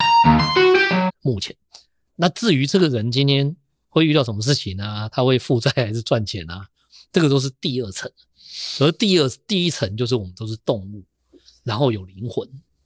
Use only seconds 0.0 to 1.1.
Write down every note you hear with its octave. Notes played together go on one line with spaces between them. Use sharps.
A#5
D#2
C6
F#4
G4
F#3